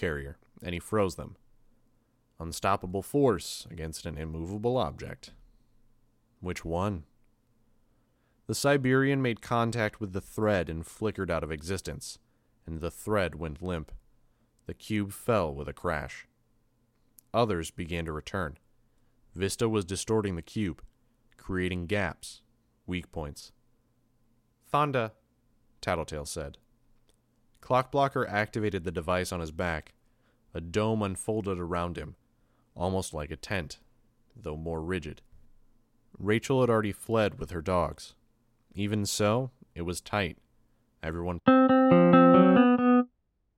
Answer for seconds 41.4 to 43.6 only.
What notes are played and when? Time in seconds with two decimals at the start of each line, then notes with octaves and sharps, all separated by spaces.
41.48 C4
41.69 C4
41.91 F3
42.13 C4
42.34 F#3
42.56 B3
42.78 B3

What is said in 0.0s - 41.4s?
carrier, and he froze them. Unstoppable force against an immovable object. Which one? The Siberian made contact with the thread and flickered out of existence, and the thread went limp. The cube fell with a crash. Others began to return. Vista was distorting the cube, creating gaps, weak points. Thanda, Tattletale said. Clockblocker activated the device on his back. A dome unfolded around him, almost like a tent, though more rigid. Rachel had already fled with her dogs. Even so, it was tight, everyone